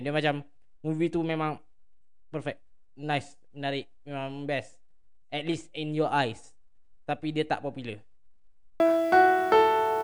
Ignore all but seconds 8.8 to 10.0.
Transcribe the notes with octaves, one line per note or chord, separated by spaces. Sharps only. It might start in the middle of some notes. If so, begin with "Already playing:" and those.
Already playing: E4
F#4
A4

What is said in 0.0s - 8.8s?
Dia macam movie tu memang perfect. Nice, menarik, memang best. At least in your eyes. Tapi dia tak popular.